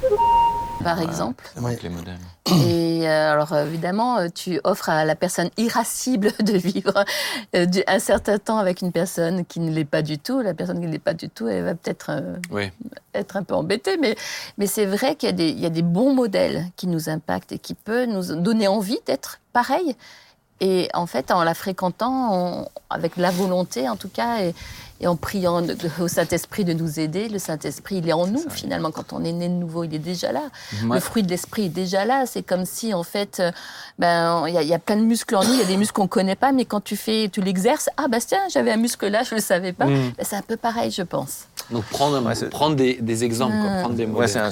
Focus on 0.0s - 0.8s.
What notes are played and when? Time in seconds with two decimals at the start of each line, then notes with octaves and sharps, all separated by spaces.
0.03 C5
0.10 G#4
0.18 A#5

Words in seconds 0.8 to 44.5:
par exemple. modèles. Et euh, alors évidemment, euh, tu offres à la personne irascible de vivre euh, un certain temps avec une personne qui ne l'est pas du tout. La personne qui ne l'est pas du tout, elle va peut-être euh, Oui. être un peu embêtée, mais, mais c'est vrai qu'il y, a des- il y a des bons modèles qui nous impactent et qui peuvent nous donner envie d'être pareil. Et en fait, en la fréquentant, on- avec la volonté en tout cas, et, et en priant au Saint-Esprit de nous aider, le Saint-Esprit, il est en nous ça, finalement. Quand on est né de nouveau, il est déjà là. Ouais. Le fruit de l'esprit est déjà là. C'est comme si, en fait, euh, ben, il y, a- il y a plein de muscles en nous. Il y a des muscles qu'on connaît pas, mais quand tu fais, tu l'exerces, ah bah tiens, j'avais un muscle là, je le savais pas. Mm. Ben, c'est un peu pareil, je pense. Donc prendre, Ouais, prendre des, des exemples, quoi, Ah. prendre des Ouais, modèles.